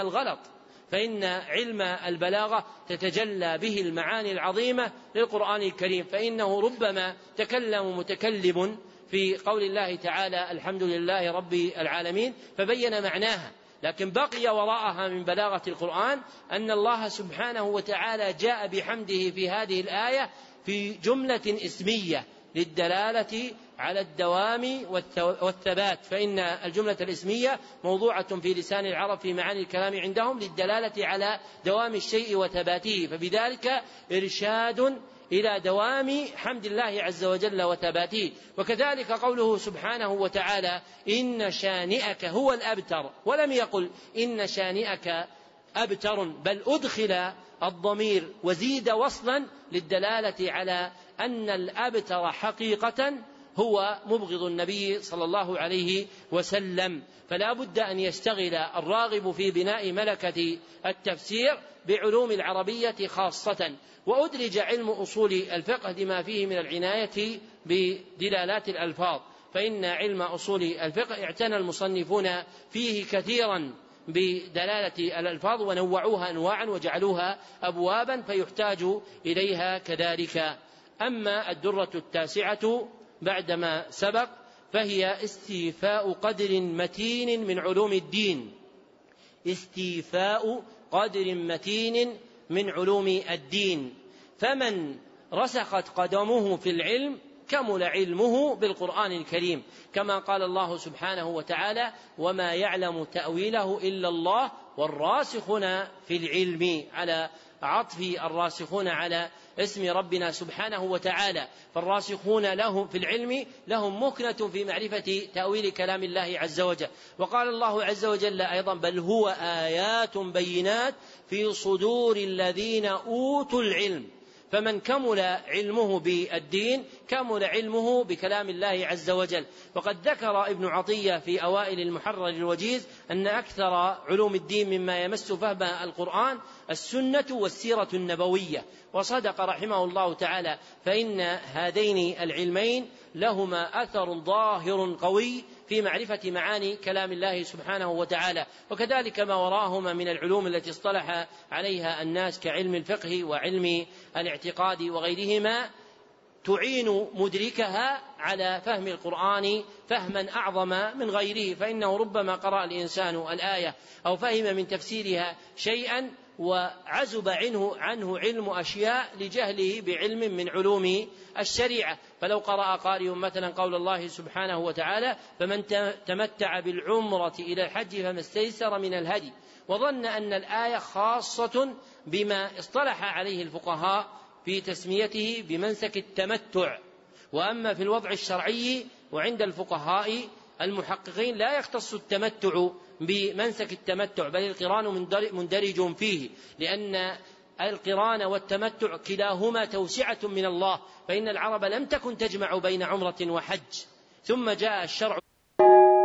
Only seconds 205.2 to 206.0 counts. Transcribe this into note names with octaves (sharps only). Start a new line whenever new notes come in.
F#4 D#5 G#5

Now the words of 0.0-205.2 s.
الغلط. فإن علم البلاغة تتجلى به المعاني العظيمة للقرآن الكريم. فإنه ربما تكلم متكلم في قول الله تعالى الحمد لله رب العالمين فبين معناها. لكن بقي وراءها من بلاغة القرآن أن الله سبحانه وتعالى جاء بحمده في هذه الآية في جملة اسمية. للدلالة على الدوام والثبات فإن الجملة الاسمية موضوعة في لسان العرب في معاني الكلام عندهم للدلالة على دوام الشيء وثباته فبذلك إرشاد إلى دوام حمد الله عز وجل وثباته. وكذلك قوله سبحانه وتعالى إن شانئك هو الأبتر ولم يقل إن شانئك أبتر بل أدخل الضمير وزيد وصلا للدلالة على أن الأبتر حقيقة هو مبغض النبي صلى الله عليه وسلم. فلا بد أن يشتغل الراغب في بناء ملكة التفسير بعلوم العربية خاصة. وأدرج علم أصول الفقه لما فيه من العناية بدلالات الألفاظ. فإن علم أصول الفقه اعتنى المصنفون فيه كثيرا بدلالة الألفاظ ونوعوها أنواعا وجعلوها أبوابا فيحتاج إليها كذلك. أما الدرة التاسعة بعدما سبق فهي استيفاء قدر متين من علوم الدين. استيفاء قدر متين من علوم الدين. فمن رسخت قدمه في العلم كمل علمه بالقرآن الكريم. كما قال الله سبحانه وتعالى وما يعلم تأويله إلا الله والراسخون في العلم على عطف الراسخون على اسم ربنا سبحانه وتعالى. فالراسخون له في العلم لهم مكنة في معرفة تأويل كلام الله عز وجل. وقال الله عز وجل أيضا بل هو آيات بينات في صدور الذين أوتوا العلم. فمن كمل علمه بالدين كمل علمه بكلام الله عز وجل. وقد ذكر ابن عطية في أوائل المحرر الوجيز أن أكثر علوم الدين مما يمس فهم القرآن السنة والسيرة النبوية. وصدق رحمه الله تعالى فإن هذين العلمين لهما أثر ظاهر قوي في معرفة معاني كلام الله سبحانه وتعالى. وكذلك ما وراهما من العلوم التي اصطلح عليها الناس كعلم الفقه وعلم الاعتقاد وغيرهما تعين مدركها على فهم القرآن فهما أعظم من غيره فإنه ربما قرأ الإنسان الآية أو فهم من تفسيرها شيئا وعزب عنه عنه علم أشياء لجهله بعلم من علوم الشريعة. فلو قرأ قارئ مثلا قول الله سبحانه وتعالى فمن تمتع بالعمرة إلى الحج فما استيسر من الهدي وظن أن الآية خاصة بما اصطلح عليه الفقهاء في تسميته بمنسك التمتع. وأما في الوضع الشرعي وعند الفقهاء المحققين لا يختص التمتع بمنسك التمتع بل القران مندرج فيه لأن القران والتمتع كلاهما توسعة من الله فإن العرب لم تكن تجمع بين عمرة وحج. ثم جاء الشرع